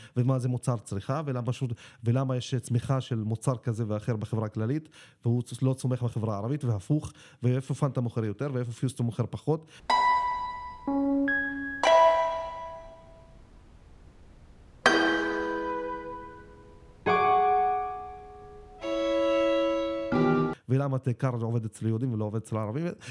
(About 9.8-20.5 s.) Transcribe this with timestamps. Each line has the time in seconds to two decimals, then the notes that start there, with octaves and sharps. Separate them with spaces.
9.90 B5
10.88 C#4
11.28 G#6
11.83 E5 G5 B5
14.86 G#3 E4 B4 G6
17.06 G#4 F#5 C#6 D6
18.81 E4 C#5 E5
20.12 D#3 E3 B3 G4 D6 F6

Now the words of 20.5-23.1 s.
ולמה תקר עובד אצל יהודים ולא עובד אצל הערבים.